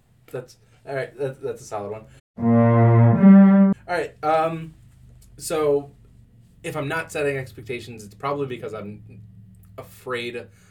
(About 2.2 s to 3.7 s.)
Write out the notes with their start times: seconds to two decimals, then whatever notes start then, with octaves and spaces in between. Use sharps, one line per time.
2.39 A#2
3.18 G3